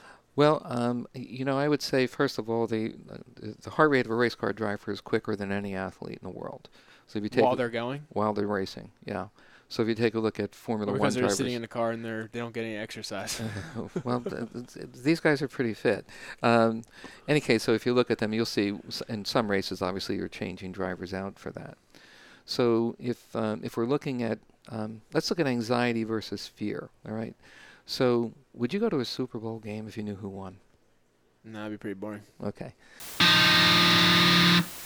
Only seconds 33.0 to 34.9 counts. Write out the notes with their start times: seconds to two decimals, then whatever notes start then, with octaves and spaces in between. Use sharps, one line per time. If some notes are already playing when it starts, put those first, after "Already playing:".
33.21 F3 D#4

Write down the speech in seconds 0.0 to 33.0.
Well, um, you know, I would say first of all, the the heart rate of a race car driver is quicker than any athlete in the world. So if you take while they're going, while they're racing, yeah. So if you take a look at Formula One drivers, because they're sitting in the car and they're they don't get any exercise. well, th- th- these guys are pretty fit. Um, any case, so if you look at them, you'll see in some races, obviously, you're changing drivers out for that. So if um, if we're looking at um, let's look at anxiety versus fear. All right. So would you go to a Super Bowl game if you knew who won? No, that'd be pretty boring. Okay.